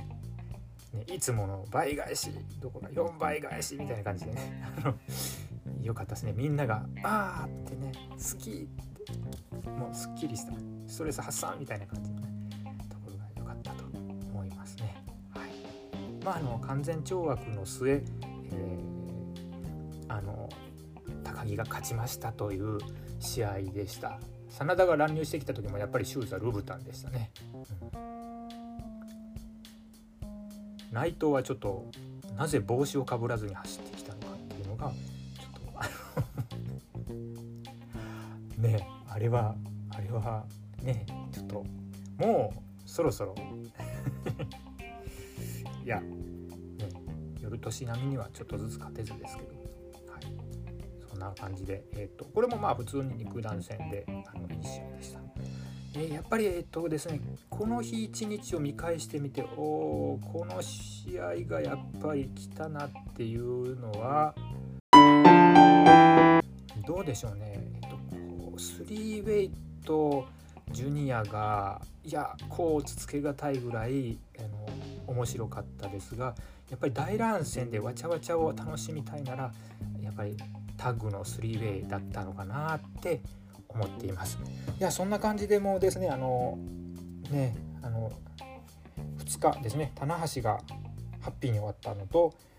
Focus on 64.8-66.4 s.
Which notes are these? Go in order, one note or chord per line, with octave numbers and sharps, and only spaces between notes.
D3 B5
F3 A5
D3 G5
E3 G5
E3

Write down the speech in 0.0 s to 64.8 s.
ね、いつもの倍返しどこか4倍返しみたいな感じでね よかったですねみんなが「あー」ってね「好き」ってもうすっきりしたストレス発散みたいな感じのねところが良かったと思いますね。はい、まああの完全懲悪の末、えー、あの高木が勝ちましたという試合でした。真田が乱入してきた時もやっぱりシューズはルブタンでしたね。うん内藤はちょっとなぜ帽子をかぶらずに走ってきたのかっていうのがちょっとあの ねあれはあれはねちょっともうそろそろいや、ね、夜年並みにはちょっとずつ勝てずですけど、はい、そんな感じで、えーと、とこれもまあ普通に肉弾戦であのいい試合でした。えー、やっぱりえっとですねこの日一日を見返してみておこの試合がやっぱり来たなっていうのは